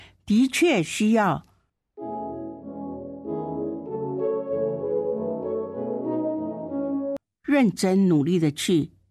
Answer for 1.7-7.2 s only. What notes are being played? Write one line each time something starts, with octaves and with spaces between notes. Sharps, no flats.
E2 B2 A3 C#4 E4 G#4
E2 B2 G#3 C#4
E2 D#3 A3 C#4 E4 G#4
C#3 F#3 A3 C#4 F#4 A4
A4 C#5
F#2 C#3 E3 A3 A4 C#5
G#4 B4
F#2 D#3 A3
A4 C#5
B2 A3 C#4 G#4 B4
D#4
F#2 E3 A3 C#4 D#4
C#4